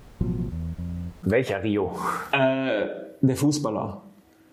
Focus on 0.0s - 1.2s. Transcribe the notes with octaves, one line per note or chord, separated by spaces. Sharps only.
A1 B2 F3 F#3
E2
F2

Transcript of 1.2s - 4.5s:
Welcher Rio? Äh, der Fußballer.